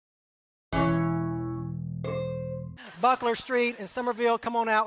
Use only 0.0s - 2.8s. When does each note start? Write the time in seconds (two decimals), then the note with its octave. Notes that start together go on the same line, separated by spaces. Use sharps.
0.72 E1 E3 C#4 C#5
2.04 C5